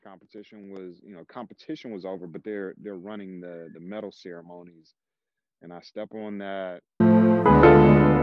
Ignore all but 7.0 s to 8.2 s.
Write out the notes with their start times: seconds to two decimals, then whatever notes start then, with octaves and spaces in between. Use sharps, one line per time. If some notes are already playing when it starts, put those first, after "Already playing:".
Already playing: A2 F3 A3
7.46 D2 D3 G#3 B3 G#4 B4
7.63 F4 A4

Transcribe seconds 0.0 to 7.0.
Competition was, you know, competition was over, but they're they're running the the medal ceremonies, and I step on that